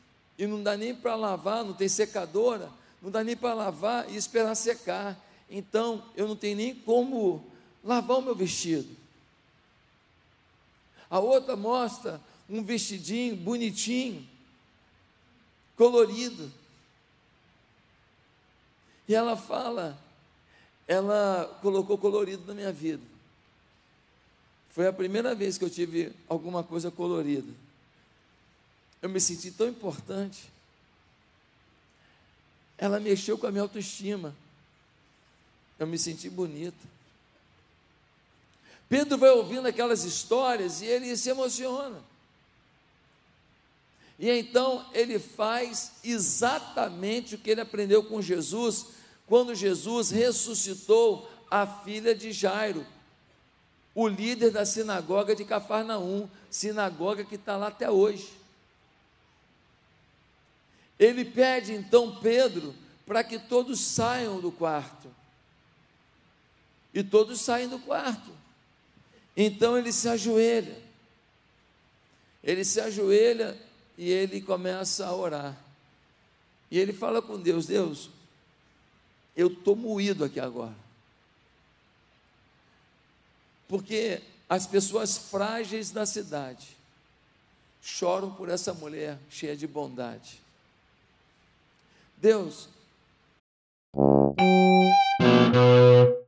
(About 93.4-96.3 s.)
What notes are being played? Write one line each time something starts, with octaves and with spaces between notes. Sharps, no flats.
C#2
F#3 G5
B2 F3 A#3
B2 B4